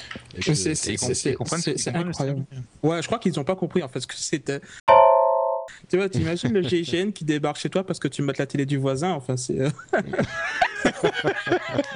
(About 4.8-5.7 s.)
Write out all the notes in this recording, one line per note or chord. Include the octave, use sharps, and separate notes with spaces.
C5 C#5 E5 A5 A#5 C6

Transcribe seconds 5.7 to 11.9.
Tu vois, t'imagines le GIGN qui débarque chez toi parce que tu mates la télé du voisin. Enfin, c'est.